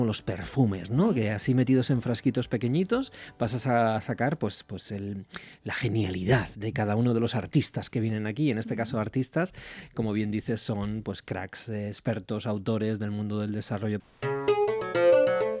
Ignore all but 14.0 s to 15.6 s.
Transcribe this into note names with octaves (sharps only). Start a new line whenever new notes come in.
C#3
G#4
A3
F#3
F3
D4
F#3
A3